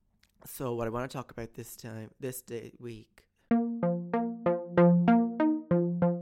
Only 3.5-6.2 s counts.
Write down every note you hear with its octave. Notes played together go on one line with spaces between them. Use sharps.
A#3
F3
A#3
F3
F3
A#3
D#4
F3
F3